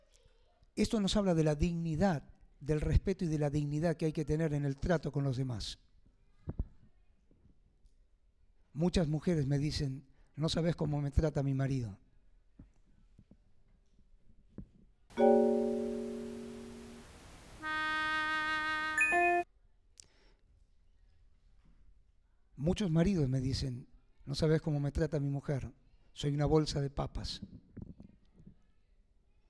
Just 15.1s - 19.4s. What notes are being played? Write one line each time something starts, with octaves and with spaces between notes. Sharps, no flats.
A#3 F#4 G#4 C#5 D5 G5
D#4
A6 D#7
F4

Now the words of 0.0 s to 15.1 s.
Esto nos habla de la dignidad, del respeto y de la dignidad que hay que tener en el trato con los demás. Muchas mujeres me dicen, no sabes cómo me trata mi marido.